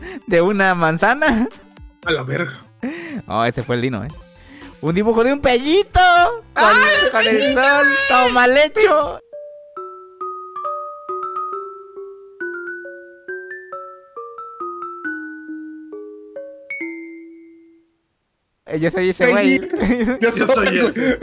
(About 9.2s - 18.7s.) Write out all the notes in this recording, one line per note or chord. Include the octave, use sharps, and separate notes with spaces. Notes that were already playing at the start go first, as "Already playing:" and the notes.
Already playing: A#4
D5
F#4 E6
F#4 D#6
D6
D5 D#6
F#4 D#6
E6
D#6
G4 E6
G4
F4 F#6
F6
F#6
C#5
F#4 G6
A6
C#5 E6
A#4 D6
E6
F4 D#6
E6
D#4 F#6
D#4
G#4
C#5
C#7
E4 C7